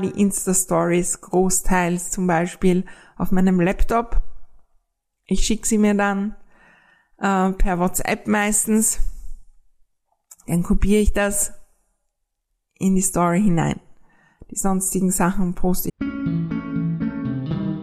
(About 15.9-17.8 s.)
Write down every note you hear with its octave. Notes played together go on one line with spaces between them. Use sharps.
A3 C#4
E3
A3 C#4
E3
A3 C#4
C3
D#3 G3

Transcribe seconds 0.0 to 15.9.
die Insta-Stories, großteils zum Beispiel auf meinem Laptop ich schicke sie mir dann äh, per WhatsApp meistens. Dann kopiere ich das in die Story hinein. Die sonstigen Sachen poste